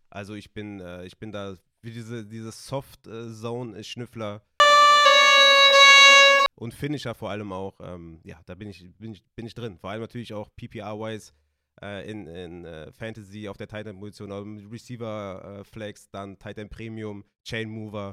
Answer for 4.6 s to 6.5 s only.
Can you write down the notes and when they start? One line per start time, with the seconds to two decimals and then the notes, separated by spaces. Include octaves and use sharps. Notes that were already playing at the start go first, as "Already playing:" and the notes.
Already playing: D5
5.05 C#5
5.72 C#5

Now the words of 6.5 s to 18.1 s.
und Finisher vor allem auch. Ähm, ja, da bin ich, bin, ich, bin ich drin. Vor allem natürlich auch PPR-wise äh, in, in äh, Fantasy auf der Titan-Position, Receiver-Flex, dann Titan Premium, Chain Mover.